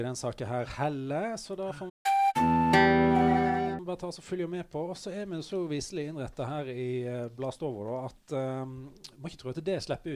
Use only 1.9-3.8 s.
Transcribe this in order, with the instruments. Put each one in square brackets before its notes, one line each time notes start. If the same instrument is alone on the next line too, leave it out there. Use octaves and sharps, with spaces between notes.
[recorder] G5
[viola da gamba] E2 [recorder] A5
[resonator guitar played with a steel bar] G3
[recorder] F#5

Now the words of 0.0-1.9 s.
i den saken her heller, så da får